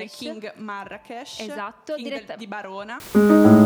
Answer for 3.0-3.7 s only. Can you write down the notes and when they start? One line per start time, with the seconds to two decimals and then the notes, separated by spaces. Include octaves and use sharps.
3.15 G#3
3.29 D#4
3.44 A2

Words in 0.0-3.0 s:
del King Marrakesh, Esatto, King diretta- del- di Barona.